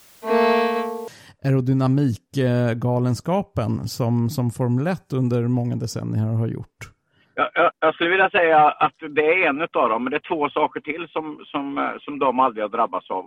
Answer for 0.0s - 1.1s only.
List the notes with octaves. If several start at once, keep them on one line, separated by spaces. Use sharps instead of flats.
A3 A#3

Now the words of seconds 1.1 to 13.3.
aerodynamikgalenskapen som, som Formel 1 under många decennier har gjort. Jag, jag, skulle vilja säga att det är en av dem, men det är två saker till som, som, som de aldrig har drabbats av.